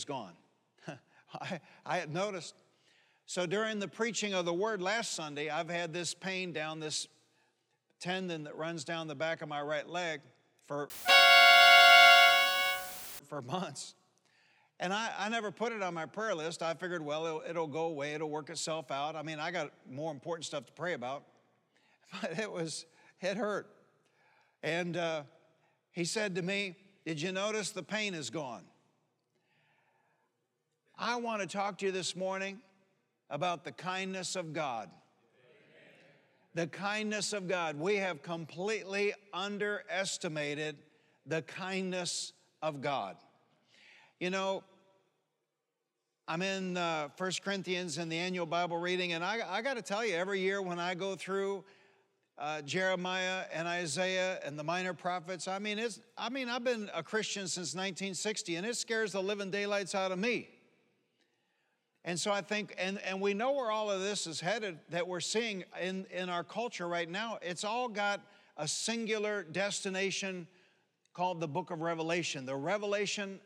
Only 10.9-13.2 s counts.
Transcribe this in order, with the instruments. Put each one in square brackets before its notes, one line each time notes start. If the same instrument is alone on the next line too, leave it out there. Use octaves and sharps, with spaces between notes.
[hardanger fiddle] C#5 F#5 [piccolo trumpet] F5